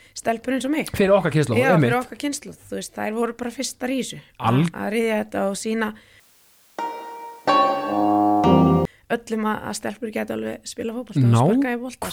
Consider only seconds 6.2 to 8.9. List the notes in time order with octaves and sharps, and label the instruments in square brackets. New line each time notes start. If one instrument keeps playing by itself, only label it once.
[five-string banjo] A#4
[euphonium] C#2 [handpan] D4 [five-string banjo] C#5 G5 A5
[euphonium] G#2
[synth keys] F2 E3 G3 [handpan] F3 G4 A#4 [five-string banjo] A#3 [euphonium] C4